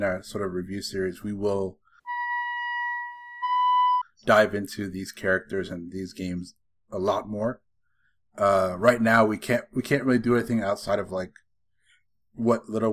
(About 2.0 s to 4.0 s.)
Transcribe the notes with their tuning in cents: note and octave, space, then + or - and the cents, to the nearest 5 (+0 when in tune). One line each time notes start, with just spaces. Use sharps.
B5 -40
B5 +15